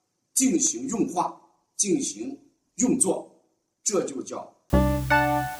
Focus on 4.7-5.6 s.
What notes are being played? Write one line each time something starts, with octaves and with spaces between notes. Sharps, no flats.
C2 D4
D4 F#5 A5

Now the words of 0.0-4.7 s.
进行运化。进行运作，这就叫